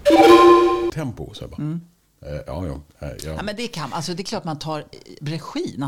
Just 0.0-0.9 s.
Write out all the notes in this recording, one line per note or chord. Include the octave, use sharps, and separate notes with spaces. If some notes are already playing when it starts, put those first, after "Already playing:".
D5
E4
G5
A#4
F4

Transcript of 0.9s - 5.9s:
tempo? Så jag bara, mm. Ja, ja, ja. ja, men det kan alltså Det är klart man tar regi.